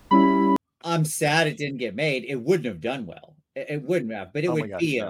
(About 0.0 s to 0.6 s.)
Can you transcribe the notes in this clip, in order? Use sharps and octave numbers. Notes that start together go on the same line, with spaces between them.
G3 C#4 E4 B5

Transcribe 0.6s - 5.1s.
I'm sad it didn't get made. It wouldn't have done well. It, it wouldn't have, but it Oh would gosh, be no.